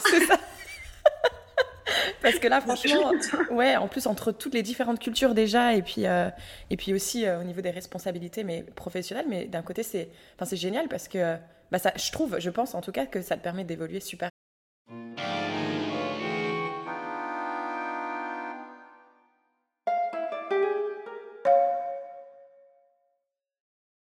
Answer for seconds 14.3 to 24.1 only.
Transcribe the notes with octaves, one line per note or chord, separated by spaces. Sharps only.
A#2 F4
D2 G#2 F3 D5 F5 G5
D3 D#3 A#3 D#4 G#5
F4 B4 C#5
E3 F#4 G#4 G5 C#6
B3 D4 D#4 F4 G5
F5
E4
D5
G4
G#4
A#4
C#5 F5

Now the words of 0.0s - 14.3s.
c'est ça. Parce que là, franchement, ouais, en plus, entre toutes les différentes cultures déjà, et puis, euh, et puis aussi euh, au niveau des responsabilités mais professionnelles, mais d'un côté, c'est enfin, génial parce que bah, ça, je trouve, je pense en tout cas que ça te permet d'évoluer super